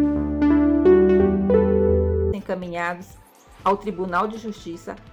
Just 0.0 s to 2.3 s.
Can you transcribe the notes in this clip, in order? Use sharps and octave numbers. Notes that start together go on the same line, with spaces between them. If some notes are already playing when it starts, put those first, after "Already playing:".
Already playing: D2 D4
D2
D4
D2 E4
G3 F#4
F#4
E2 G4
B4
E2 A4
E2